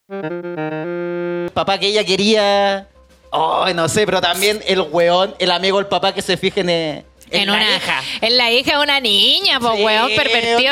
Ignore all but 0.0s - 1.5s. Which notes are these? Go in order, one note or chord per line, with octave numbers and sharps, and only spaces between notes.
G3
D#3
F3
F3
D#3
D#3
F3